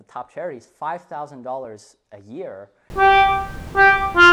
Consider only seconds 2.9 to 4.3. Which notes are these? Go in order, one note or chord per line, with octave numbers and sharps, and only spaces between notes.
G4
G4
F4